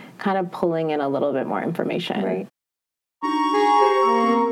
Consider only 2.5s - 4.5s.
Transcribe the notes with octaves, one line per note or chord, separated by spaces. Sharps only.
D4 D#4 F#4 A#5 C#6
G#4
G4 C5
A#3 E6
B3 C4 A#4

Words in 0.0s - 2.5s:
Kind of pulling in a little bit more information, Right.